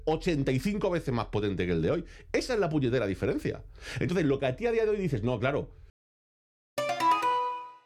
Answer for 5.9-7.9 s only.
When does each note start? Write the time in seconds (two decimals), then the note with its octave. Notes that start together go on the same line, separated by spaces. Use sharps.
6.78 D5
6.89 F4
7.00 E4
7.11 G#4
7.22 B4